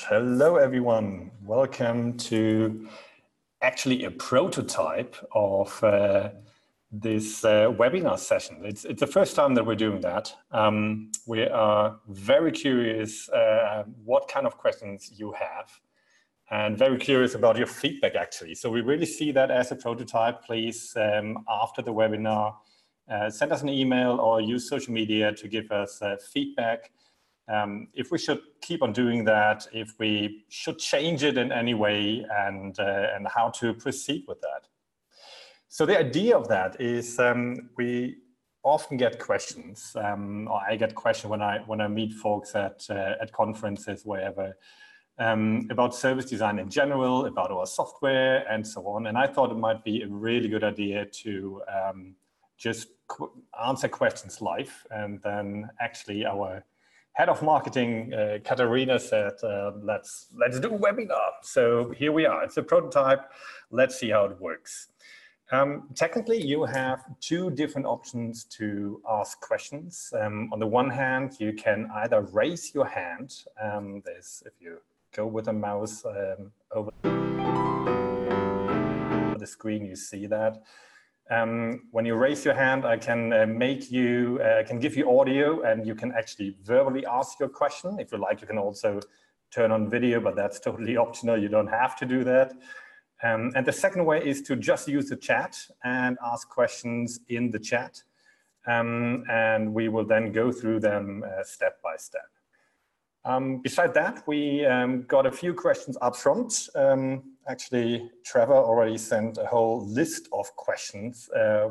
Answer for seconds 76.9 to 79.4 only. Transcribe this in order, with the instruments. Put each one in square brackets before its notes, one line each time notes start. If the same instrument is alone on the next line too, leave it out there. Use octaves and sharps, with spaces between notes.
[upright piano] C3 E3 G3
G5
C3 E3 G3 A5
B5
C6
G2 F#3 B3 D#6
G2 F#3 B3
E2 C3 D#3 A3 E6
E2 C3 D#3 A3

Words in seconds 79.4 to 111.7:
the screen, you see that. Um, when you raise your hand, I can uh, make you, uh, can give you audio and you can actually verbally ask your question. If you like, you can also turn on video, but that's totally optional. You don't have to do that. Um, and the second way is to just use the chat and ask questions in the chat. Um, and we will then go through them uh, step by step. Um, beside that, we um, got a few questions up front. Um, actually, Trevor already sent a whole list of questions uh,